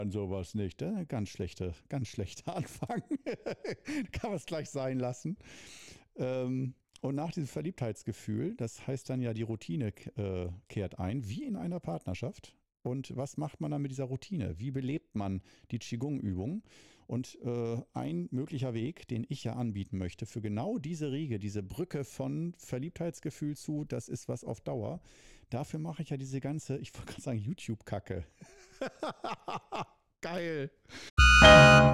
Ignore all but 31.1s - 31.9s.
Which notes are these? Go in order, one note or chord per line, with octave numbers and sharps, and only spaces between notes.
B1 D#6 F6 F#6
D2 D#5 G7
C#3